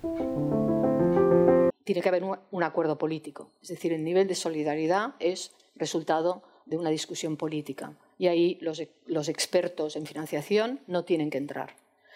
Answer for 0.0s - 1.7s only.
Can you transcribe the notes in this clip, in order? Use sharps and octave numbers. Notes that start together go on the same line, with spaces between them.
E4
C4
D3
A3
E4
C4
F3
G4
F3
C4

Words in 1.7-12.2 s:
tiene que haber un, acuerdo político. Es decir, el nivel de solidaridad es resultado de una discusión política. Y ahí los, los expertos en financiación no tienen que entrar.